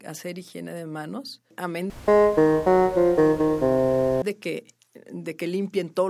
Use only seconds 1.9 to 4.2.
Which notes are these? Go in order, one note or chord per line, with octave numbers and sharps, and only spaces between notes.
G#3
D#3
F#3
F3
D#3
D#3
C3